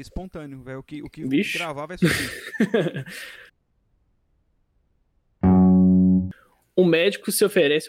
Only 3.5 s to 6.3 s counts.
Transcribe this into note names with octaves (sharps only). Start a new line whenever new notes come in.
F#2